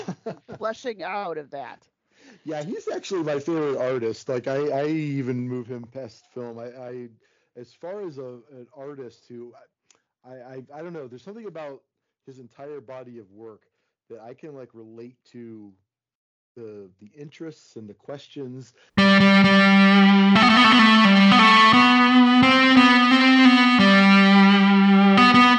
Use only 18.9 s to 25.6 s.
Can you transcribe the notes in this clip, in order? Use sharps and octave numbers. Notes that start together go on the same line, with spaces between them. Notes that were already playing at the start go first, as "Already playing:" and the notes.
G3
G3
G3
A3
B3
A3
B3
A3
B3
A3
G3
B3
A3
B3
C4
B3
C4
B3
G3
B3
B3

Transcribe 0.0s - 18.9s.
fleshing out of that. Yeah, he's actually my favorite artist. Like I, I even move him past film. I, I as far as a, an artist who, I, I, I don't know. There's something about his entire body of work that I can like relate to the the interests and the questions